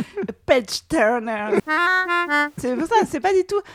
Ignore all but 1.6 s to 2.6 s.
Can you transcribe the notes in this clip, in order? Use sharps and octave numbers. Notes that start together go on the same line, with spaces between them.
D#4
F4
F#4
F4
D4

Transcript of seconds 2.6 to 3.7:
C'est pour ça, c'est pas du tout.